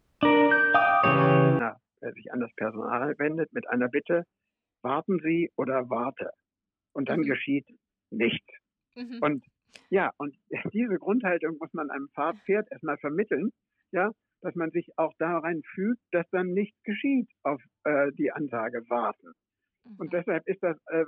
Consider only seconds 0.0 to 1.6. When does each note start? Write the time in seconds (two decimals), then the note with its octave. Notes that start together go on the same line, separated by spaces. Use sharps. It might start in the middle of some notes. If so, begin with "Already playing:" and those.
0.23 D4 A#4
0.51 G6
0.74 F5 G5 D6 D#6
1.04 C#3 E3 A3 G4 C#5